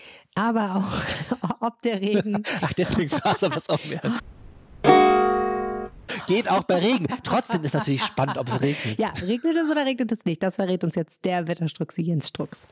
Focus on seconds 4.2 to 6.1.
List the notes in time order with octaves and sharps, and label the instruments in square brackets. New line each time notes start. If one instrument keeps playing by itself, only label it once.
[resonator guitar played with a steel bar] G#3 A#3 D4 F#4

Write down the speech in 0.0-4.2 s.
aber auch ob der Regen. Ach, deswegen fragst du was auf mir.